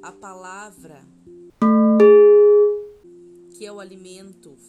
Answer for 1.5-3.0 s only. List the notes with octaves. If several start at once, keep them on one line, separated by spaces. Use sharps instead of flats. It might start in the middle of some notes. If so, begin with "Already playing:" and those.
A3
G#4